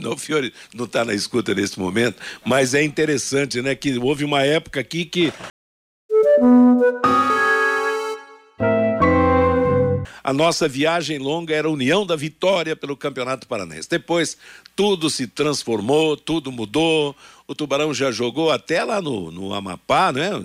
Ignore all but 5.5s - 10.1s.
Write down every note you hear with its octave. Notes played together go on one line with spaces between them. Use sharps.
A4
D5
B3
B4
C4 C#4 D#6
G4 A4 G#6
A2 C4 A#4 E5
F2 C4 D#4 B4 C5 C#6 B6
F#1 G2 G3